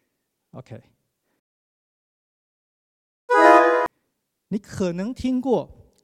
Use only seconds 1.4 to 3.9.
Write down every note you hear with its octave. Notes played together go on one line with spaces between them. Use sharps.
E4 F4 G#4 B4 D#5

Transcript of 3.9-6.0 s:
你可能听过，